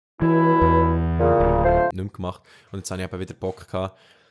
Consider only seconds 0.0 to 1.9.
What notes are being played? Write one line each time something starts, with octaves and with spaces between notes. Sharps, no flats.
C#2 B2 E3 E4
E2
A#2 C#3
D1
A3 F4 C5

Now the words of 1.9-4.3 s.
mehr gemacht und jetzt habe ich eben wieder Bock gehabt,